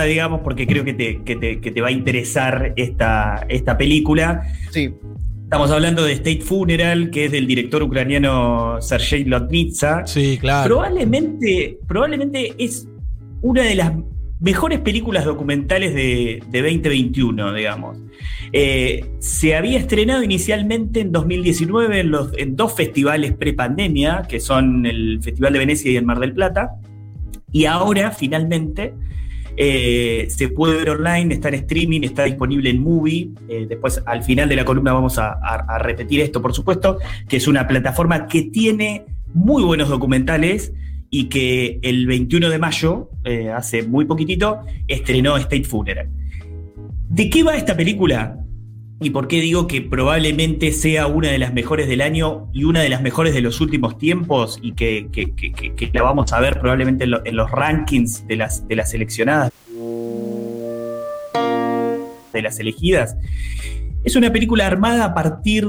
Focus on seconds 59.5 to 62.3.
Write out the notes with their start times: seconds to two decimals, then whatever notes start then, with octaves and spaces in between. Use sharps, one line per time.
59.67 A#2 F4
60.05 G#3
60.59 D5
61.35 A#2 A#3 C#4